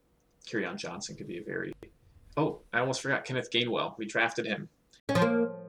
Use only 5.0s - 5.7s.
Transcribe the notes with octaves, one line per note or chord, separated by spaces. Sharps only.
C#4
F3
A#3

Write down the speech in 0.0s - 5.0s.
Kerryon Johnson could be a very oh, I almost forgot Kenneth Gainwell. We drafted him.